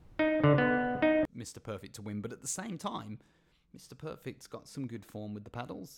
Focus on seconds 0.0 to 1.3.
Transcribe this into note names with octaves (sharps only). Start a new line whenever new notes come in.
D#4
D3
B3
D#4